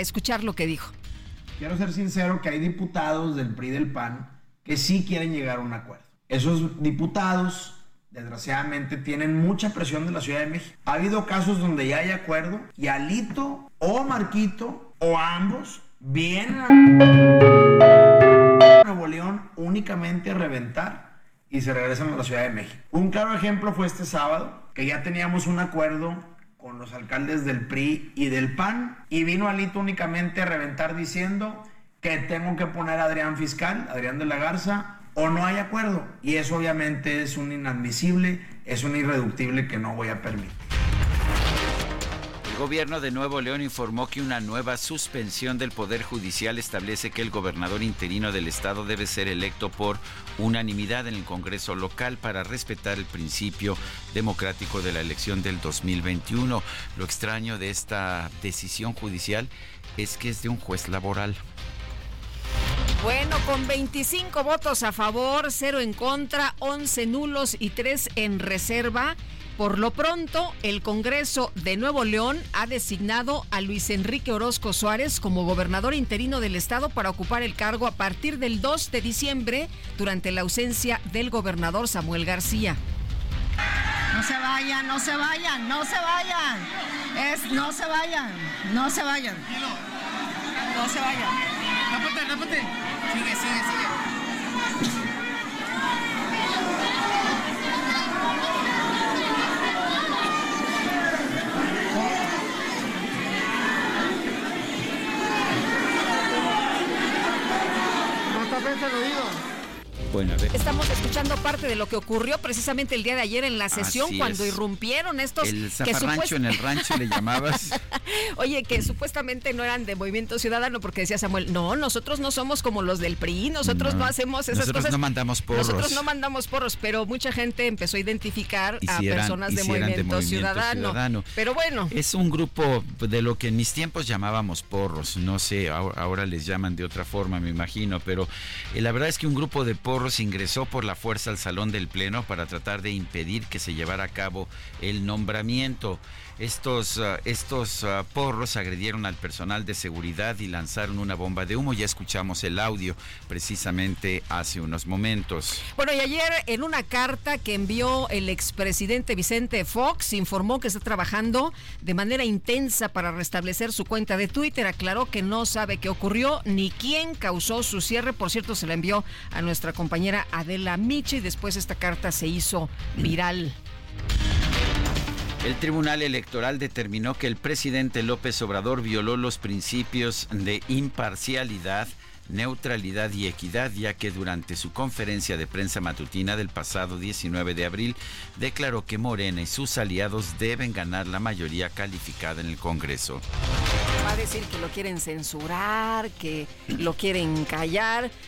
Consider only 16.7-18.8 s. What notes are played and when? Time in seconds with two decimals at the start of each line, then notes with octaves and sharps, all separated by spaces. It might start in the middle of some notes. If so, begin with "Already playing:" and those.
Already playing: C#4
16.86 C#3
17.00 C#3 C#5
17.13 C3
17.40 A#2 G#4
17.81 E5
18.21 C3 G4
18.61 E5